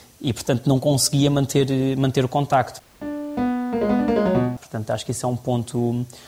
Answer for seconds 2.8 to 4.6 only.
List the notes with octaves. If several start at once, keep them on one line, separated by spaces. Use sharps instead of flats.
D4
B3
A#3
G#3
B3
D4
A#3
G#3
F#3
B2